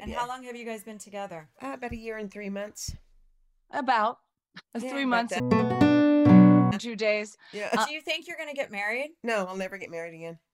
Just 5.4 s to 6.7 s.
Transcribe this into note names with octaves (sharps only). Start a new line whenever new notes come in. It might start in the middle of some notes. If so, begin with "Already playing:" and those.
Already playing: B2
A3
B3
F#4
D4
B2 F#3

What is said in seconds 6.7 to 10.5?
and two days. Yeah. Uh, Do you think you're going to get married, no, I'll never get married again.